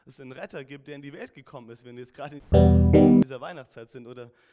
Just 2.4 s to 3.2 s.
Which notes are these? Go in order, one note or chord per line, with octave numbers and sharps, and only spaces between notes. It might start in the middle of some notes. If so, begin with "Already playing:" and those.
E2 B2 G3 B3
D#3 G3 B3